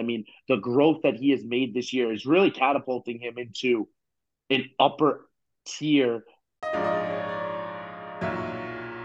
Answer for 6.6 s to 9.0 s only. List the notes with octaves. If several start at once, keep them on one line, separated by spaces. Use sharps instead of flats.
D#5
A#1 G#2 F3 D5
D#5
D5
C#5
D5
B1 A#2 F#3 E5